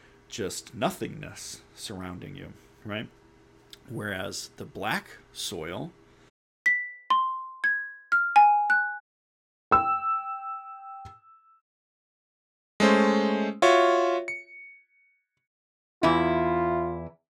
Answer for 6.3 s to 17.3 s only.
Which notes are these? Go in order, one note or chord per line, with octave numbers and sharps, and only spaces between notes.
B6
C6
G#6
F6
G#5
F#6
G5 E6
G#3 A3 C#4 C5
F4 F#4 C#5 E5 C#6
C#7
E2 E4 F4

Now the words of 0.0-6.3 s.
just nothingness surrounding you, right? Whereas the black soil